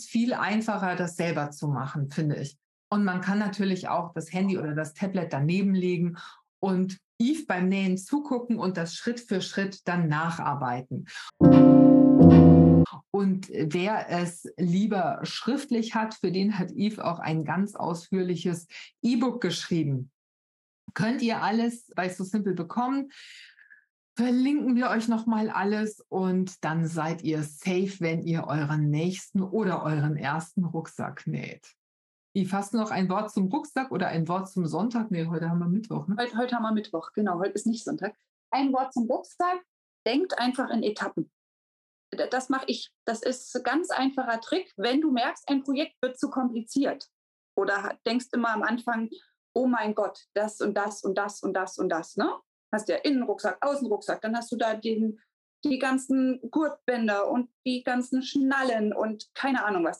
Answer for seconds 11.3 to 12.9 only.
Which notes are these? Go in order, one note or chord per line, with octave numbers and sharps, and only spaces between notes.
D3 F3 C4
F2 E3 B3 F4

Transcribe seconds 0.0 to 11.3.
viel einfacher, das selber zu machen, finde ich. Und man kann natürlich auch das Handy oder das Tablet daneben legen und Eve beim Nähen zugucken und das Schritt für Schritt dann nacharbeiten.